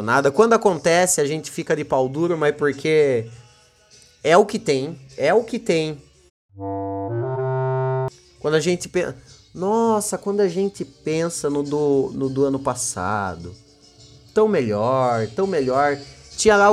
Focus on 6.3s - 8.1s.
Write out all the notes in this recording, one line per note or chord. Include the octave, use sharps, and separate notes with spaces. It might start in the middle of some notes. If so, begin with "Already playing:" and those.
G2
A#2
C3
C3